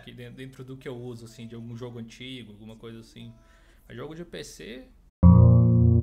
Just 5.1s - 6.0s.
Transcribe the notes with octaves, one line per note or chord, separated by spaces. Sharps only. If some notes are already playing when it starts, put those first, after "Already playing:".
F2 A#2